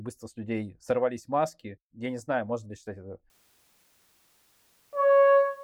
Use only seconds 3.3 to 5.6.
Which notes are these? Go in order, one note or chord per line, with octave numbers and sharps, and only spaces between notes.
C#5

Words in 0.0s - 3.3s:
быстро с людей сорвались маски. Я не знаю, можно ли считать это